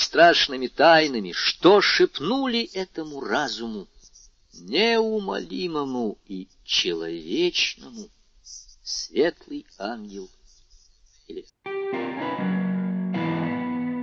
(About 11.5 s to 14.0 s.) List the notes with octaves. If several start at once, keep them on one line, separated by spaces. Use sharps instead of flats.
G4
C4 F4 A#4
C#4 D#4 B4
F#3 A#3
G#2 E3 B3 E4 B4 F5
B3